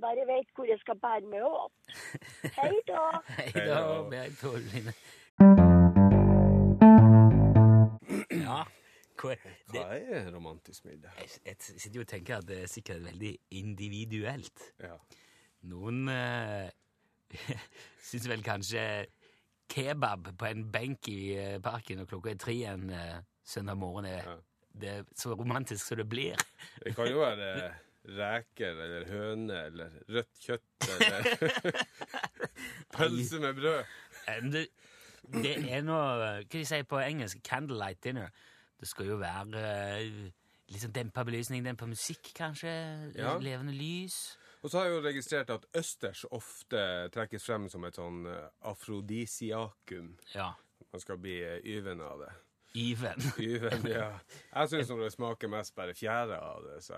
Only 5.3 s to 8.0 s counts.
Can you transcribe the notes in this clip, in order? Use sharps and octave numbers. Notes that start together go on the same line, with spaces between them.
G3
F2
G2
G1
A3
A2
G#1
A2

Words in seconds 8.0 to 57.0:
Ja, hva, det, Hva er romantisk middag? jeg, jeg sitter jo og tenker at det er sikkert veldig individuelt. Ja. Noen øh, syns vel kanskje kebab på en benk i eh, parken og klokka er tre en øh, søndag morgen er, Ja. Det er så romantisk som det blir. Det kan jo være reker eller høne eller rødt kjøtt eller pølse med brød. Det, det er noe Hva de sier på engelsk? Candlelight dinner. Det skal jo være eh, litt sånn dempa belysning, dempa musikk, kanskje? Ja. Levende lys? Og så har jeg jo registrert at østers ofte trekkes frem som et sånn eh, afrodisiakum. Ja. Man skal bli eh, yvende av det. Yven. Even, ja. Jeg syns det smaker mest bare fjære av det, så